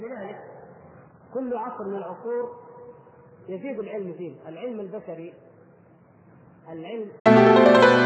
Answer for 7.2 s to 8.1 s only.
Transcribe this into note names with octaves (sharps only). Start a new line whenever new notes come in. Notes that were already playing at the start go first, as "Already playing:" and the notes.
B2 A3 E5
G4
A4
C5
D5
C5
B4